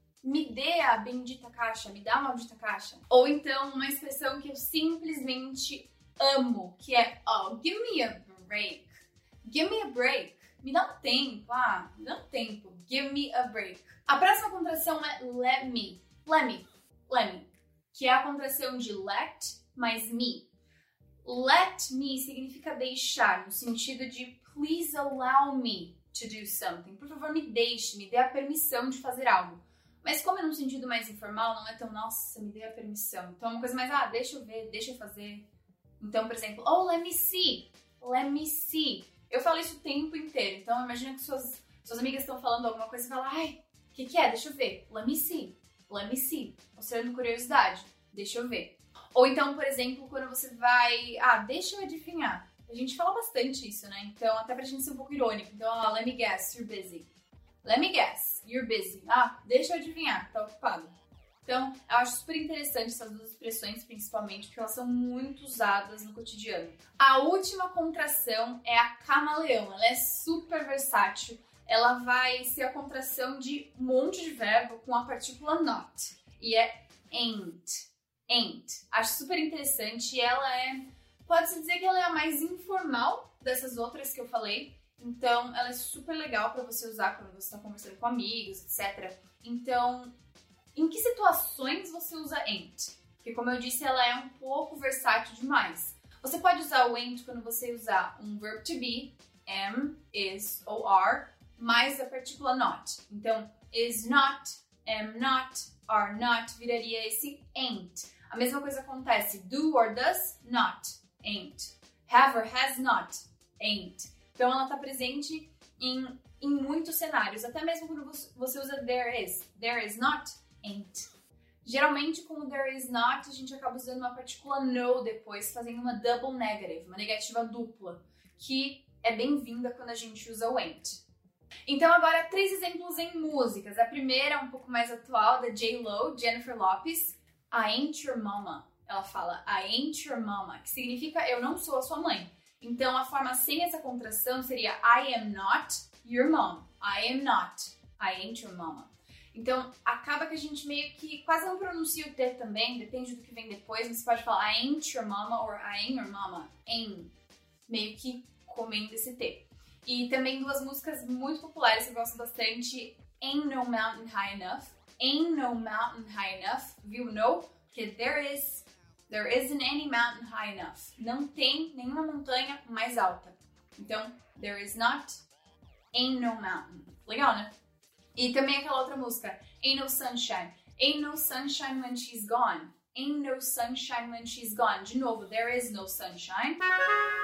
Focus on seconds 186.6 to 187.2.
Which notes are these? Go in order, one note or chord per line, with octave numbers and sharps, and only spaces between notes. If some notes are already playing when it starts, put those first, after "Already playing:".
F#4
F#5
C#5
G#4